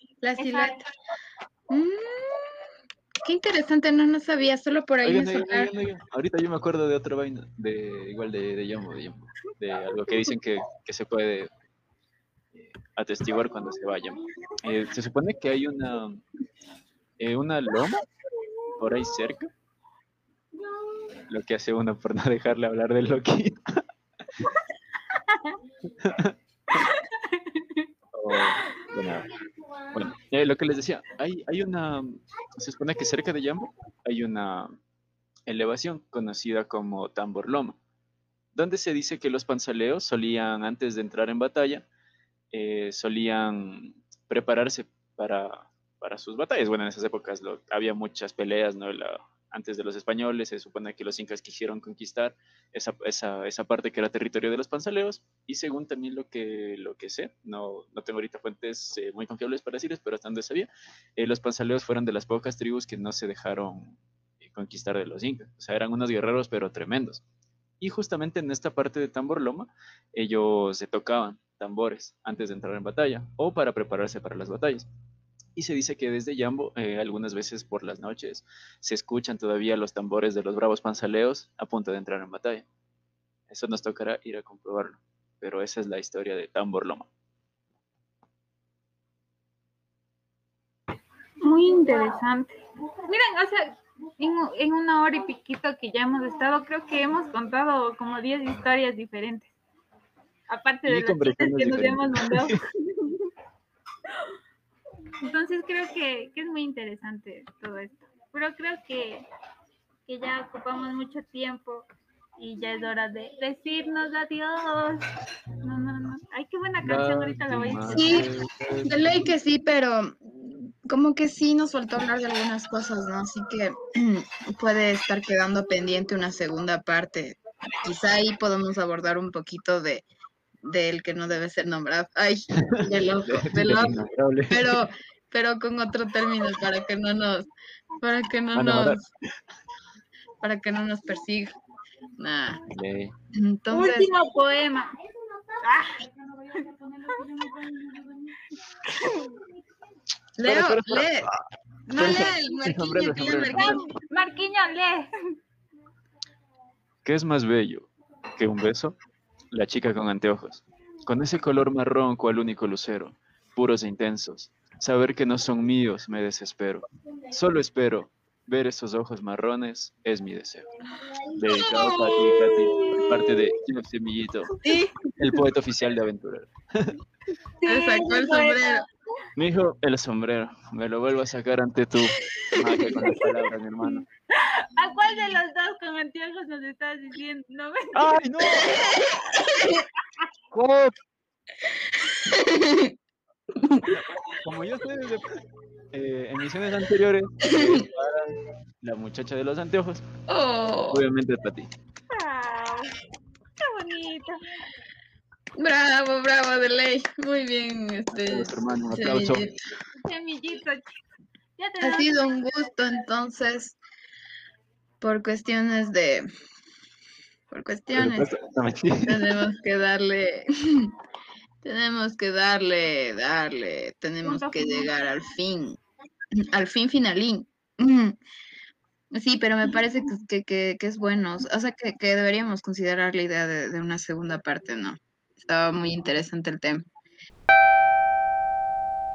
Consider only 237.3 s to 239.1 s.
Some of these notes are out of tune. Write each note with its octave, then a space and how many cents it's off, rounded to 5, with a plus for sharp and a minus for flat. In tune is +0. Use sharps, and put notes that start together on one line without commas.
E5 +0 G5 -15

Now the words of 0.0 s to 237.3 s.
la Exacto. silueta. Mm, qué interesante, no, no sabía, solo por ahí Oigan, me oigan. Ahorita yo me acuerdo de otra vaina, de igual de, de Yambo, de Yambo, de algo que dicen que, que se puede eh, atestiguar cuando se vaya. Eh, se supone que hay una, eh, una loma por ahí cerca, lo que hace uno por no dejarle hablar del loquito. O, bueno, bueno, eh, lo que les decía, hay, hay una, se supone que cerca de Yambo hay una elevación conocida como Tambor Loma, donde se dice que los panzaleos solían, antes de entrar en batalla, eh, solían prepararse para, para sus batallas. Bueno, en esas épocas lo- había muchas peleas, ¿no? La- antes de los españoles, se supone que los incas quisieron conquistar esa, esa, esa parte que era territorio de los panzaleos, y según también lo que, lo que sé, no, no tengo ahorita fuentes eh, muy confiables para decirles, pero hasta donde sabía, eh, los panzaleos fueron de las pocas tribus que no se dejaron eh, conquistar de los incas, o sea, eran unos guerreros, pero tremendos. Y justamente en esta parte de Tambor Loma, ellos se tocaban tambores antes de entrar en batalla o para prepararse para las batallas. Y se dice que desde Yambo, eh, algunas veces por las noches, se escuchan todavía los tambores de los bravos panzaleos a punto de entrar en batalla. Eso nos tocará ir a comprobarlo, pero esa es la historia de Tambor Loma. Muy interesante. Miren, o sea, en, en una hora y piquito que ya hemos estado, creo que hemos contado como 10 historias diferentes. Aparte de las que versiones nos hemos mandado. Entonces creo que, que es muy interesante todo esto. Pero creo que, que ya ocupamos mucho tiempo y ya es hora de decirnos adiós. No, no, no. Ay, qué buena canción, ahorita la voy a escuchar. Sí. De ley que sí, pero como que sí nos faltó hablar de algunas cosas, ¿no? Así que puede estar quedando pendiente una segunda parte. Quizá ahí podemos abordar un poquito de del que no debe ser nombrado. Ay, de loco, de loco. Pero, pero con otro término para que no nos, para que no nos, para que no nos persiga. Nah. Entonces, Último poema. Ah, Leo, lee. espera. No lea el el sombrero. marquillo. Marquiño, lee. ¿Qué es más bello que un beso? La chica con anteojos, con ese color marrón cual único lucero, puros e intensos. Saber que no son míos me desespero. Solo espero ver esos ojos marrones es mi deseo. Dedicado para ti, Katy, por parte de Jeff Semillito, Sí, el poeta oficial de Aventurero. se sacó el sombrero. Mijo, el sombrero, me lo vuelvo a sacar ante tu magia con las palabras, mi hermano. ¿A cuál de los dos con anteojos nos estás diciendo? No me... ¡Ay, no! ¿Cómo? Como yo sé desde eh, emisiones anteriores, la muchacha de los anteojos, Oh, obviamente para ti. Ay, qué bonito. bravo, bravo, de ley. Muy bien, este. Hermano, un aplauso. Semillito. Ha sido un gusto, entonces, por cuestiones de. Por cuestiones, tenemos que darle. Tenemos que darle, darle, tenemos que llegar al fin, al fin finalín. Sí, pero me parece que, que, que- que es bueno, o sea, que, que deberíamos considerar la idea de, de una segunda parte, ¿no? Estaba muy interesante el tema.